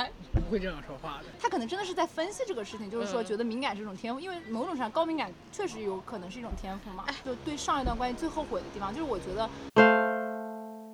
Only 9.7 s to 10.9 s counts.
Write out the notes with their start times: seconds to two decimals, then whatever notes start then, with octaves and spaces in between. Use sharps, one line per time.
9.76 A3 C5 F5